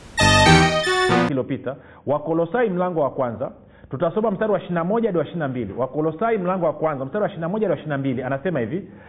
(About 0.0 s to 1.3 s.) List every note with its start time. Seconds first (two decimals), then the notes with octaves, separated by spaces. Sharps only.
0.17 G1 D#5 A5 A#6
0.45 E2 D#3 E3 G4 G5 C#7
0.62 D#5
0.83 F#4 A6
1.09 A#2 F3 B3